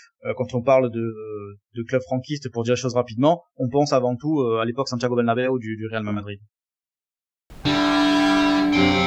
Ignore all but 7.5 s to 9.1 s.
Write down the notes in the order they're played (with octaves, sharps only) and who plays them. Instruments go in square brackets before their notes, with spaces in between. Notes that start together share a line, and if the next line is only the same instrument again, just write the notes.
[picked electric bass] D3 [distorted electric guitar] G3 [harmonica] E4 G5
[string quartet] F#2 C3 [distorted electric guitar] F5 G5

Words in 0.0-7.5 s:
quand on parle de, de club franquiste, pour dire les choses rapidement, on pense avant tout euh, à l'époque Santiago Bernabéu du, du Real Madrid.